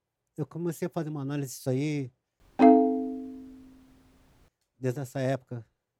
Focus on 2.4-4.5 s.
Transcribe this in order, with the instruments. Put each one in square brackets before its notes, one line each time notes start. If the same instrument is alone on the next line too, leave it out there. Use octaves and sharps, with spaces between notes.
[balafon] C4 D#4 A4 F5